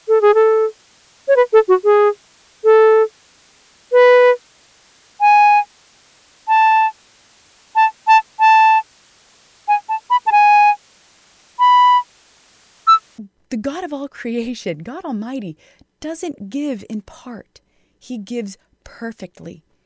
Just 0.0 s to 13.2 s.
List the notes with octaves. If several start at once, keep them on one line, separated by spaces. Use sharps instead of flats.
A4
G#4
A4
C#5
B4
A4
F#4
G#4
A4
B4
G#5
A5
A5
A5
A5
G#5
A5
B5
A5
G#5
B5
E6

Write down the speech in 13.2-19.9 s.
The God of all creation, God Almighty, doesn't give in part, He gives perfectly,